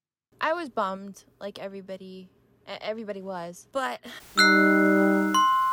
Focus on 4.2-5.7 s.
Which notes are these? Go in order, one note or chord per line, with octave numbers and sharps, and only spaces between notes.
G3 D#4 E6 F#6 C7
C6